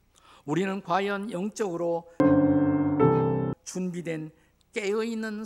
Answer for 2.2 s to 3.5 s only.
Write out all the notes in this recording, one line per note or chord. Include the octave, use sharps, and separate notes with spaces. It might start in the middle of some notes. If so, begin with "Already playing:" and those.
Already playing: G1 F#2 D3 C5
C2 C3 E3 A4